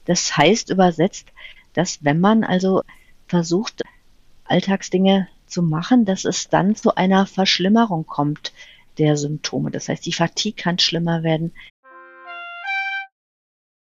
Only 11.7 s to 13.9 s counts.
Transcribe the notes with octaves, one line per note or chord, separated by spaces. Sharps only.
C4 F4
F5
G5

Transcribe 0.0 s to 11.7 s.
Das heißt übersetzt, dass wenn man also versucht, Alltagsdinge zu machen, dass es dann zu einer Verschlimmerung kommt der Symptome. Das heißt, die Fatigue kann schlimmer werden,